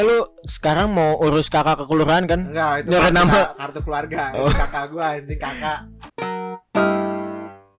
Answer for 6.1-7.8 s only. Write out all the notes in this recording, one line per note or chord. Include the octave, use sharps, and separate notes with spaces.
F#3 A#4
G2 A3 E4 G4 D#5 F6